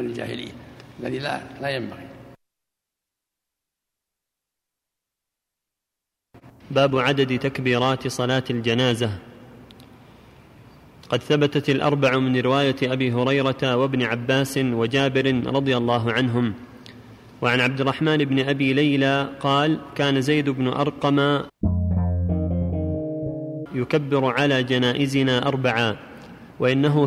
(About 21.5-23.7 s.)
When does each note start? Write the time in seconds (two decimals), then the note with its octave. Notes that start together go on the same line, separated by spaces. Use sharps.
21.63 F2 G#3
21.91 F#3
21.96 F2 F3
22.29 F2 D#3
22.50 F3
22.61 C#3
22.72 D#3
22.94 C#3
23.26 C#3